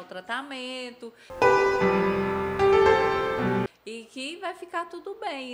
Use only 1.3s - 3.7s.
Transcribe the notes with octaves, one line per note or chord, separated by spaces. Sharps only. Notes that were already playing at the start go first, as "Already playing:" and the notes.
Already playing: F2 C5
G4 B4
F2 C3 G3
G4
A4
A4 C5
B2 G3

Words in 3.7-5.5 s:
e que vai ficar tudo bem.